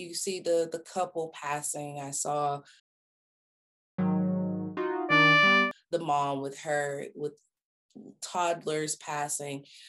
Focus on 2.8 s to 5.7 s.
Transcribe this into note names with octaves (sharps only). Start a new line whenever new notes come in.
G#2 D#3 F#3
D#4 F4 F#4
D#3 D4 D5
G3 B3